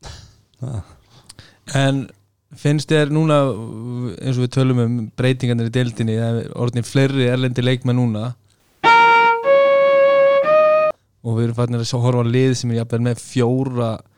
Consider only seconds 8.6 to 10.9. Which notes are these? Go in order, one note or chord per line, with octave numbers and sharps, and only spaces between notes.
A#4
C#5
D#5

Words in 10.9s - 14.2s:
og við erum fannir að horfa lið sem er jafnvel með fjóra